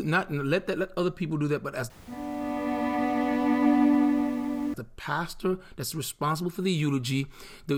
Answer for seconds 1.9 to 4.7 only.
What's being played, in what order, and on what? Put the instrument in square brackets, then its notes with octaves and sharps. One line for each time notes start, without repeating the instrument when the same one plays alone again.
[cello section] B3 D4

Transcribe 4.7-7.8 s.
the pastor that's responsible for the eulogy, the,